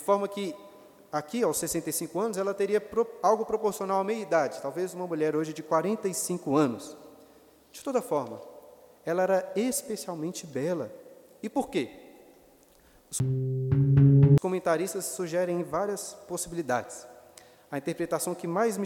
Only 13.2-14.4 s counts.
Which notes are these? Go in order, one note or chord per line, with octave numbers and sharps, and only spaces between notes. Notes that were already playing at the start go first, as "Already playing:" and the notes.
Already playing: C3
C#3
C#3
D3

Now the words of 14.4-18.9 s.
comentaristas sugerem várias possibilidades. A interpretação que mais me